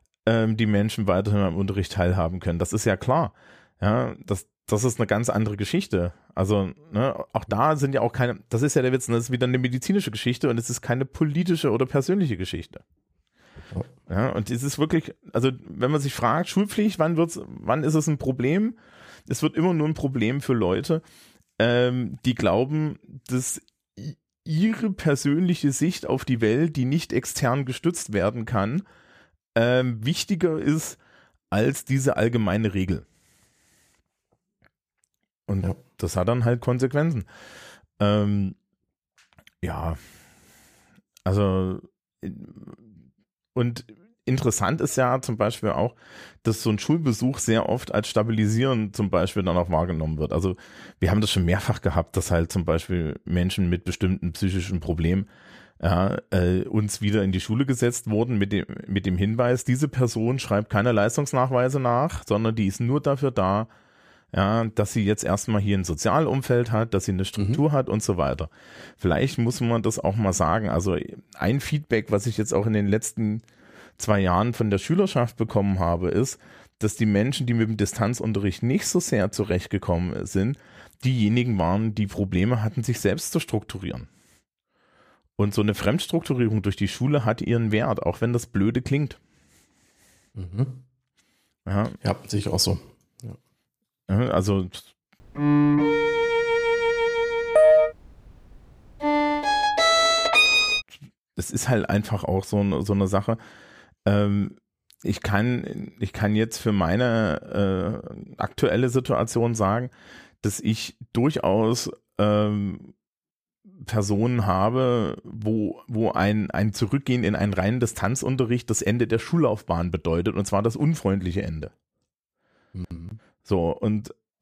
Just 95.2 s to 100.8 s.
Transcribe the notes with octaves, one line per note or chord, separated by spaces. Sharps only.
D3
A#4
D#5
D4
G#5
E5
D#6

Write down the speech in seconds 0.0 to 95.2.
ähm, die Menschen weiterhin am Unterricht teilhaben können. Das ist ja klar. Ja, das, das ist eine ganz andere Geschichte. Also, ne, auch da sind ja auch keine, das ist ja der Witz, das ist wieder eine medizinische Geschichte und es ist keine politische oder persönliche Geschichte. Ja, und es ist wirklich, also wenn man sich fragt, Schulpflicht, wann wird's, wann ist es ein Problem? Es wird immer nur ein Problem für Leute, ähm, die glauben, dass ihre persönliche Sicht auf die Welt, die nicht extern gestützt werden kann, ähm, wichtiger ist als diese allgemeine Regel. Und ja. das hat dann halt Konsequenzen. Ähm, ja, also und interessant ist ja zum Beispiel auch, dass so ein Schulbesuch sehr oft als stabilisierend zum Beispiel dann auch wahrgenommen wird. Also wir haben das schon mehrfach gehabt, dass halt zum Beispiel Menschen mit bestimmten psychischen Problemen ja, äh, uns wieder in die Schule gesetzt wurden mit dem, mit dem Hinweis, diese Person schreibt keine Leistungsnachweise nach, sondern die ist nur dafür da, ja, dass sie jetzt erstmal hier ein Sozialumfeld hat, dass sie eine Struktur mhm. hat und so weiter. Vielleicht muss man das auch mal sagen. Also ein Feedback, was ich jetzt auch in den letzten zwei Jahren von der Schülerschaft bekommen habe, ist, dass die Menschen, die mit dem Distanzunterricht nicht so sehr zurechtgekommen sind, diejenigen waren, die Probleme hatten, sich selbst zu strukturieren. Und so eine Fremdstrukturierung durch die Schule hat ihren Wert, auch wenn das blöde klingt. Mhm. Ja, ja sehe ich auch so. Also